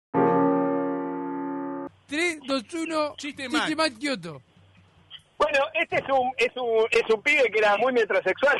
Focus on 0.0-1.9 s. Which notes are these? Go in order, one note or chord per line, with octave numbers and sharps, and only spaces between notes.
C#3 F3 A#3 C#4 G4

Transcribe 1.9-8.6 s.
3, 2, 1, Chiste mal. más Kioto. Bueno, este es un, es un, es un pibe que era muy metrosexual.